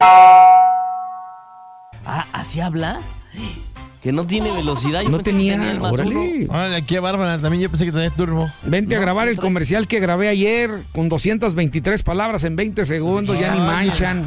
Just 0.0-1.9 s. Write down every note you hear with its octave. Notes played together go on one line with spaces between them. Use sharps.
F#5 A#5 C#6 E6 C7 D#7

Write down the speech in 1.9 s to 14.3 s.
Ah, ¿así habla? Que no tiene velocidad. Yo No pensé que tenía, tenía órale. Órale, qué bárbara. También yo pensé que tenía turbo. Vente a grabar el comercial que grabé ayer con 223 palabras en 20 segundos, ya ni manchan.